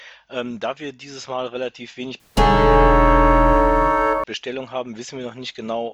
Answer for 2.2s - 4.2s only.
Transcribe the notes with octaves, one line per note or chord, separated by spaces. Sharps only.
E1 D3 D#4 G#4 A4 C#5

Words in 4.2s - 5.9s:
Bestellung haben, wissen wir noch nicht genau,